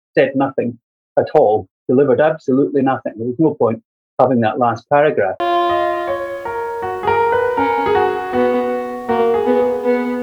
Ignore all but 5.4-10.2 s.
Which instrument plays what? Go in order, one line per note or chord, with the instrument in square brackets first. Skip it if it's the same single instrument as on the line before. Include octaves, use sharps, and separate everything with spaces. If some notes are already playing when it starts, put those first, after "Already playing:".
Already playing: [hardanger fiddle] F4 [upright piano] C#5
[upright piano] D#5
C#5
A#4
F#4
G#4
A#4
B4
[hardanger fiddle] C#4 [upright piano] A#4
[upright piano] G#4
F#4
[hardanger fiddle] B3 [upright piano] F#4
[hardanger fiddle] A#3 [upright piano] F#4
[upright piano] G#4
[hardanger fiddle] B3
[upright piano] G#4
[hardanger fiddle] B3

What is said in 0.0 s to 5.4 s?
said nothing at all, delivered absolutely nothing. There was no point having that last paragraph.